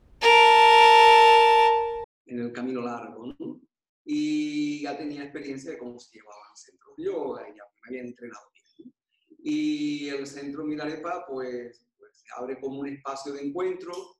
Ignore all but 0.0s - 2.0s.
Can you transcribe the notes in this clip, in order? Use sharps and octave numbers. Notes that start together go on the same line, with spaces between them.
A#4 A5